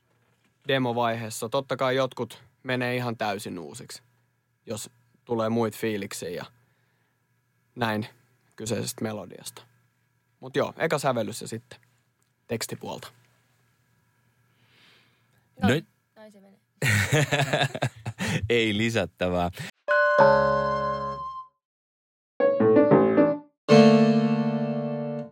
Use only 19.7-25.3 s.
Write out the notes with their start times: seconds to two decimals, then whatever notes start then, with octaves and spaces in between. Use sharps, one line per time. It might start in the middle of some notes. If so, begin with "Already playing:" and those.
19.88 D5 C6 F#6
20.19 C#2 C#5 A5
22.40 C#5
22.60 A2
22.76 D4
22.91 A1
23.17 D4
23.69 D3 A3 A#3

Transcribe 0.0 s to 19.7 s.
demovaiheessa. Totta kai jotkut menee ihan täysin uusiksi, jos tulee muit fiiliksiä ja näin kyseisestä melodiasta. Mutta joo, eka sävellys ja sitten tekstipuolta. No, no, se menee. ei lisättävää.